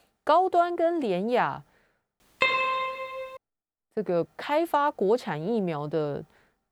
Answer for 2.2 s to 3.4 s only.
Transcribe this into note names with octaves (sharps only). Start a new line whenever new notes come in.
C5